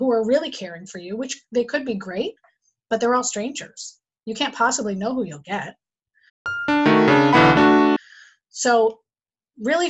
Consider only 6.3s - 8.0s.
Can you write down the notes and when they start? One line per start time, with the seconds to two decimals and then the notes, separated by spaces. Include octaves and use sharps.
6.46 F6
6.68 D4
6.86 D#3 A3 F#4
7.08 C#3 D4
7.33 B1 D3 E3 B3 F#5 B5
7.56 A3 D4 F#4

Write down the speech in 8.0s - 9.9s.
So really